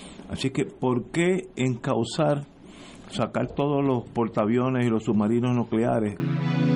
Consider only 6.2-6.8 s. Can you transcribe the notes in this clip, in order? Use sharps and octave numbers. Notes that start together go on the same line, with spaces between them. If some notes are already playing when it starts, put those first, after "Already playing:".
Already playing: E2 C#3 E3
B3 B4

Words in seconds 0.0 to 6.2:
Así que, ¿por qué encauzar, sacar todos los portaaviones y los submarinos nucleares